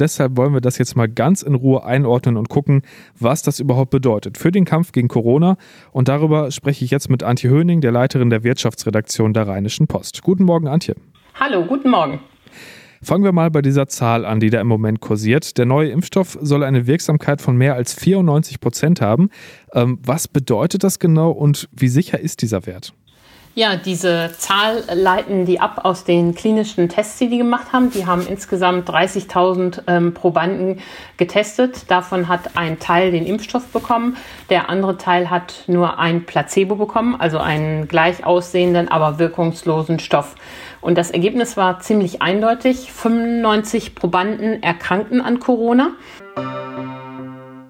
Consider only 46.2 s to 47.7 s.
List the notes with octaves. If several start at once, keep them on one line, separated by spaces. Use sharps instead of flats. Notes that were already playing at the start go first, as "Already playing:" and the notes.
Already playing: G3
C3 D5
C3
C3